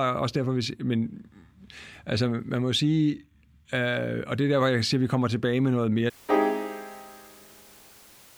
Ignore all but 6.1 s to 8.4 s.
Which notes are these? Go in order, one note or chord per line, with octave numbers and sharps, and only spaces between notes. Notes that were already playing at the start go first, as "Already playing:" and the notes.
G#3 C4 D#4 E4 G4 G#4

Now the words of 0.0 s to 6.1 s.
også derfor, vi, men altså, man må sige, øh, og det er der, hvor jeg siger, at vi kommer tilbage med noget mere